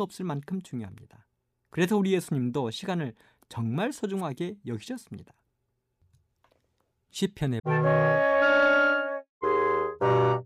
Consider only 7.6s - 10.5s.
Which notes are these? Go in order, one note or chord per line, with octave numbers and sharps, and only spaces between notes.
B2 D#3 A4 G5
C#4 C#5 D#5
D4 F6
D#2 G#4 C6
G2 B2 G4 F#5 A#5